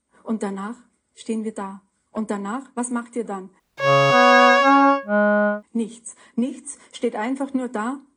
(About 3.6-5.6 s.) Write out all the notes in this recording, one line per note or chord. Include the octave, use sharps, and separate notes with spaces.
C#3 C#5
B3
C#4
G#3